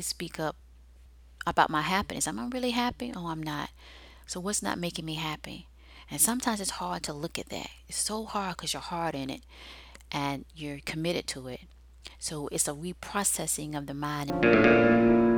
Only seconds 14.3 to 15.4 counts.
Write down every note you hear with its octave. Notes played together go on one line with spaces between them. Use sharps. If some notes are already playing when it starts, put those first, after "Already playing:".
Already playing: D3 F3 C#4
A#2 F4
A2
A#2 E4
A#3
E4